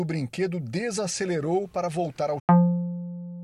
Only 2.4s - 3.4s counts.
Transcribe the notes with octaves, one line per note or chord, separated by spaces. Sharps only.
F3